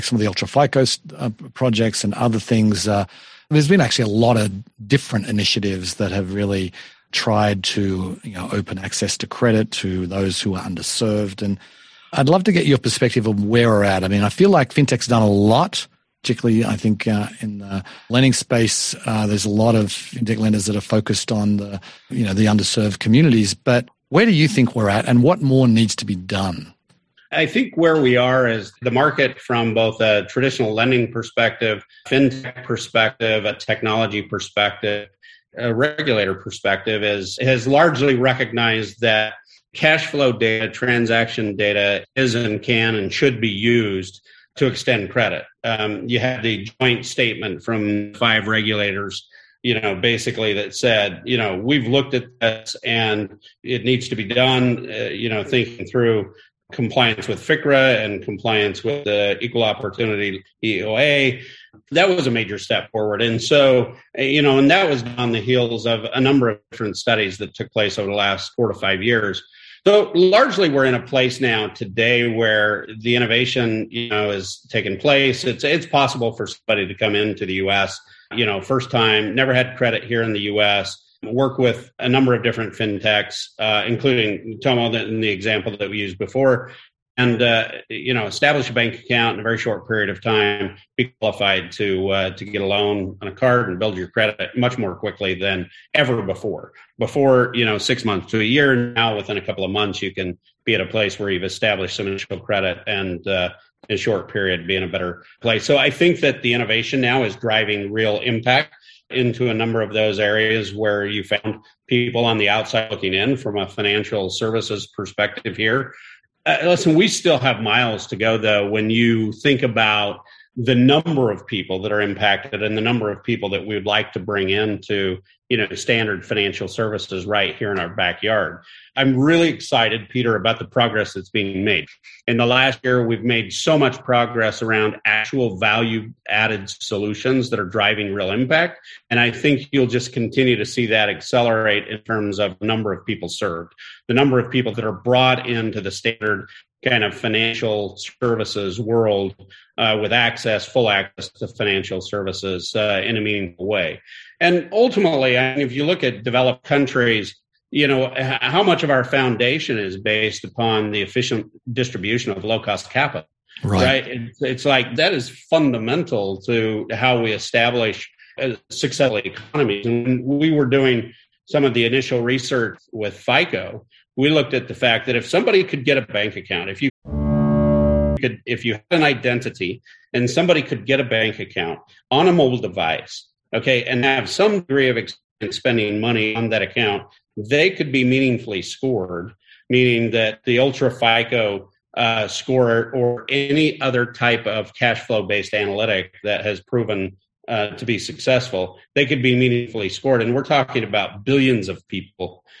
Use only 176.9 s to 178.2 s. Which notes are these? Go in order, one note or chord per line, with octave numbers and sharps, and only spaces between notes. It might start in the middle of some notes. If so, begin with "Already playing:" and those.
D2 D3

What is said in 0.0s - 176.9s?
some of the ultra FICO uh, projects and other things. Uh, there's been actually a lot of different initiatives that have really tried to, you know, open access to credit to those who are underserved. And I'd love to get your perspective of where we're at. I mean, I feel like fintech's done a lot particularly I think uh, in the lending space, uh, there's a lot of fintech lenders that are focused on the you know the underserved communities. But where do you think we're at, and what more needs to be done? I think where we are is the market from both a traditional lending perspective, fintech perspective, a technology perspective, a regulator perspective is has largely recognized that cash flow data, transaction data is and can and should be used to extend credit. Um, you had the joint statement from five regulators, you know, basically that said, you know, we've looked at this and it needs to be done, uh, you know, thinking through compliance with FICRA and compliance with the Equal Opportunity EOA. That was a major step forward. And so, uh, you know, and that was on the heels of a number of different studies that took place over the last four to five years so largely we're in a place now today where the innovation, you know, is taking place. It's it's possible for somebody to come into the US, you know, first time, never had credit here in the US, work with a number of different fintechs, uh, including Tomo in the example that we used before, and uh, you know establish a bank account in a very short period of time be qualified to uh, to get a loan on a card and build your credit much more quickly than ever before. Before you know six months to a year now within a couple of months you can be at a place where you've established some initial credit and uh, in a short period be in a better place. So i think that the innovation now is driving real impact into a number of those areas where you found people on the outside looking in from a financial services perspective here uh, listen, we still have miles to go, though, when you think about the number of people that are impacted and the number of people that we would like to bring into you know standard financial services right here in our backyard. I'm really excited peter about the progress that's being made. In the last year we've made so much progress around actual value added solutions that are driving real impact. And i think you'll just continue to see that accelerate in terms of number of people served the number of people that are brought into the standard kind of financial services world uh, with access, full access to financial services uh, in a meaningful way. And ultimately, I mean, if you look at developed countries, you know, how much of our foundation is based upon the efficient distribution of low cost capital. Right. right? It's, it's like that is fundamental to how we establish successful economies. And we were doing some of the initial research with FICO, we looked at the fact that if somebody could get a bank account, if you